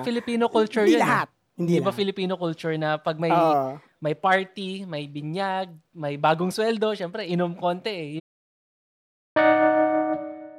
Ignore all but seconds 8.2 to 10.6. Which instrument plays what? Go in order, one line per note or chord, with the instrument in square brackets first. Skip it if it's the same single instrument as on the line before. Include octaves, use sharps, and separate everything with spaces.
[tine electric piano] D#4 D5 D#5 F#5